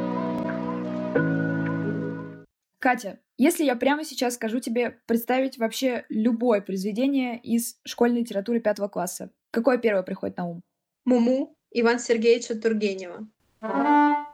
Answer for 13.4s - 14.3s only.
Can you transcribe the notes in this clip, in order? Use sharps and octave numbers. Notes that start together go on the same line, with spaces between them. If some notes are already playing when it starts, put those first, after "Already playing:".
A3
G3
C#4
A#3
D4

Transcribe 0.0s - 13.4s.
Катя, если я прямо сейчас скажу тебе представить вообще любое произведение из школьной литературы пятого класса, какое первое приходит на ум? Муму Ивана Сергеевича Тургенева.